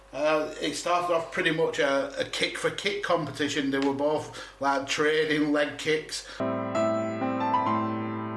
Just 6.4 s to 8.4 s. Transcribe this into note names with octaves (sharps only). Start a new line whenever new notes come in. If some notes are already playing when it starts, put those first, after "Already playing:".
Already playing: A2 G3 C4 E5
A2 E5
G3 C4
A5
B5
A2 C6